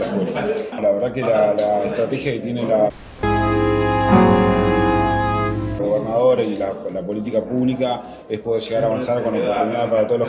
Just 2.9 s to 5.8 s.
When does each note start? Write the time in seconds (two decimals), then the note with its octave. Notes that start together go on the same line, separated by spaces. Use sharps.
3.23 A#1 G#2 C4 E4 G#4
4.09 G2 A#2 F#3